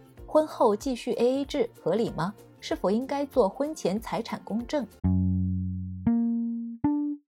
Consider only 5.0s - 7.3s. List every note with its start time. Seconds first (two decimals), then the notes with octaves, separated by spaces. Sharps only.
5.04 F#2
6.07 A#3
6.84 D4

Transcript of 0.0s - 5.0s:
婚后继续 AA 制合理吗？是否应该做婚前财产公证？